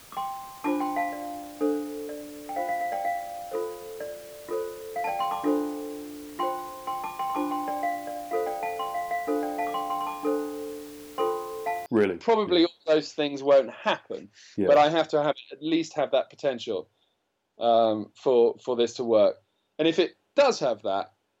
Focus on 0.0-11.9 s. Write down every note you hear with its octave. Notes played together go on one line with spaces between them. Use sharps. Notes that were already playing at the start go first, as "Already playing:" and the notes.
D6
G5 C6
D4 F4 C5 A5 D6
G5 C6
F5 A5
D5
D4 A4 C5
D5
G5
F4 C5 F5
F5
F5
D5 G5
F5
F4 A4 C5
D5
F4 A4 C5
F5
A5
D5 G5
G5 C6
A5 D6
D4 F4 A4 C5
F4 C5 G5 C6
G5 C6
A5 D6
G5 C6
C6
D4 F4 C5 A5 D6
G5 C6
D5 G5
F5
D5
F4 A4 C5 F5
D5 G5
F5 A5
G5 C6
F5
F5
D4 F4 A4 C5
D5 G5
F5 A5
D6
G5 C6
G5 C6
C6
A5 D6
D4 A4 C5
F4 A4 C5 G5 C6
F5 A5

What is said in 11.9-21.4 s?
Really? Probably all those things won't happen, Yeah. but I have to have at least have that potential um, for for this to work. And if it does have that,